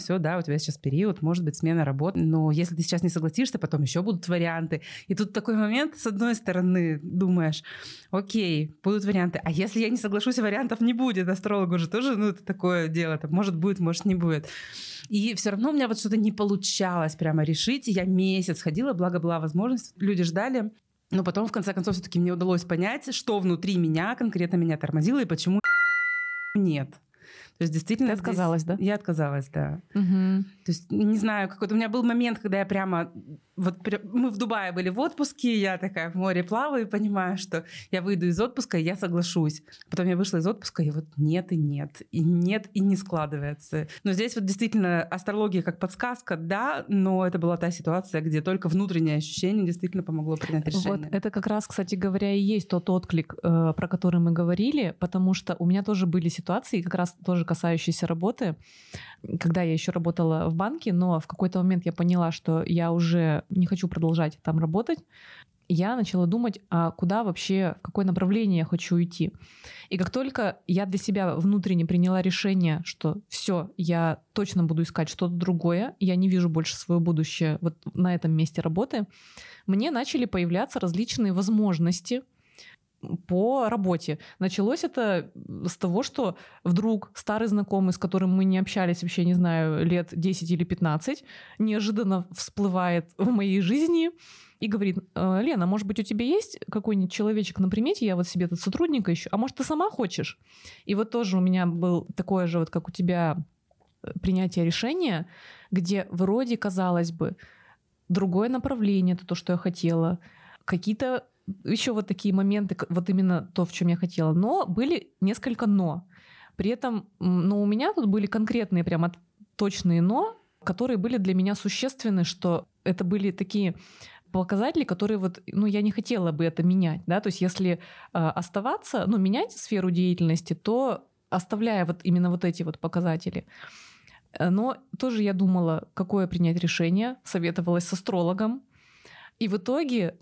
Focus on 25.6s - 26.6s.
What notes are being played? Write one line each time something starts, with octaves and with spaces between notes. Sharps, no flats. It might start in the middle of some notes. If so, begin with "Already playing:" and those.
F6 B6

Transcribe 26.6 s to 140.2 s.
нет. То есть действительно... Ты отказалась, здесь... да? Я отказалась, да. Угу. То есть, не знаю, какой-то у меня был момент, когда я прямо вот мы в Дубае были в отпуске, я такая в море плаваю и понимаю, что я выйду из отпуска, и я соглашусь. Потом я вышла из отпуска, и вот нет и нет, и нет и не складывается. Но здесь вот действительно астрология как подсказка, да, но это была та ситуация, где только внутреннее ощущение действительно помогло принять решение. Вот это как раз, кстати говоря, и есть тот отклик, э, про который мы говорили, потому что у меня тоже были ситуации, как раз тоже касающиеся работы, когда я еще работала в банке, но в какой-то момент я поняла, что я уже не хочу продолжать там работать, я начала думать, а куда вообще, в какое направление я хочу идти. И как только я для себя внутренне приняла решение, что все, я точно буду искать что-то другое, я не вижу больше свое будущее вот на этом месте работы, мне начали появляться различные возможности– по работе. Началось это с того, что вдруг старый знакомый, с которым мы не общались вообще, не знаю, лет 10 или 15, неожиданно всплывает в моей жизни и говорит, «Э, Лена, может быть, у тебя есть какой-нибудь человечек на примете, я вот себе тут сотрудника ищу, а может, ты сама хочешь? И вот тоже у меня был такое же, вот как у тебя, э, принятие решения, где вроде, казалось бы, другое направление, это то, что я хотела, какие-то еще вот такие моменты, вот именно то, в чем я хотела. Но были несколько но. При этом, ну, у меня тут были конкретные прямо точные но, которые были для меня существенны, что это были такие показатели, которые вот, ну, я не хотела бы это менять, да, то есть если э, оставаться, ну, менять сферу деятельности, то оставляя вот именно вот эти вот показатели. Но тоже я думала, какое принять решение, советовалась с астрологом, и в итоге,